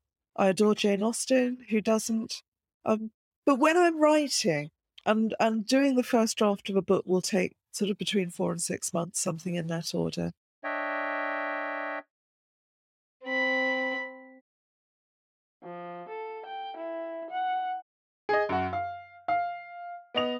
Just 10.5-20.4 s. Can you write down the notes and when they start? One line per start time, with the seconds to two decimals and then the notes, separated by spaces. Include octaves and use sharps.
10.64 D4 C#5 D#5 E5 G5
13.24 C4 B5
15.63 F3
16.09 A4
16.46 G5
16.77 E4
17.30 F#5
18.29 G#4 D#5
18.49 F#2 F#4
18.73 F5
19.28 F5
20.14 B3 D#5 F7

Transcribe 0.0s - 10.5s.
I adore Jane Austen, who doesn't? Um, but when I'm writing and, and doing the first draft of a book will take sort of between four and six months, something in that order.